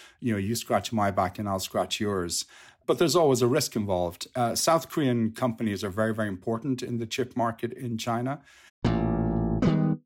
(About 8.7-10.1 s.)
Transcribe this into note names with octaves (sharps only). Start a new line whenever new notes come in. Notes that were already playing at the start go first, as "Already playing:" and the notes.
A1 A#2
D#3 G3 G#3 B3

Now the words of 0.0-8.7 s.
you know, you scratch my back and I'll scratch yours. But there's always a risk involved. Uh, South Korean companies are very, very important in the chip market in China.